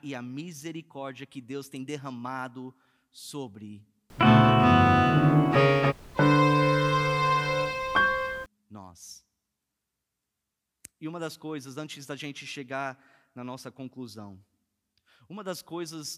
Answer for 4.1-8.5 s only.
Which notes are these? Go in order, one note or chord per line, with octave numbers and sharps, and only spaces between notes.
D2 A#2 C#3 A3 B3 E4 F#4 C5
G1 F2 B3
D3 D#3 C#4
C#3 A#4
D3 B4 C5
C#6 G6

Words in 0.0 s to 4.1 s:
e a misericórdia que Deus tem derramado sobre